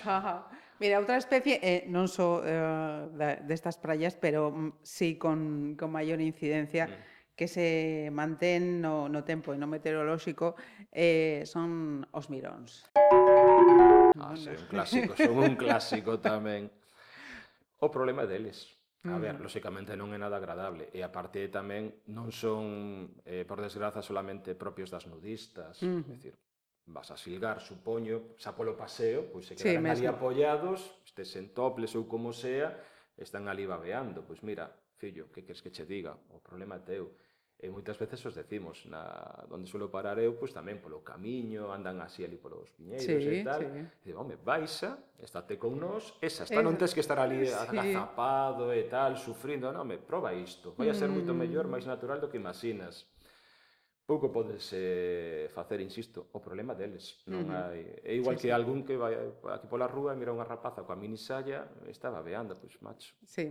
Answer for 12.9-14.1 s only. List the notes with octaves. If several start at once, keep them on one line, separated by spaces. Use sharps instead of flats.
D5 G#5
F#4 B5
D5
G#5
F#4
A#5
F4 B5
G#5
F4 F#5
G#4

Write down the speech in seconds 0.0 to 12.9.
Ajá. Mira, outra especie, eh, non só so, eh, destas praias, pero mm, sí con, con maior incidencia, mm. que se mantén no, no tempo e no meteorolóxico, eh, son os miróns.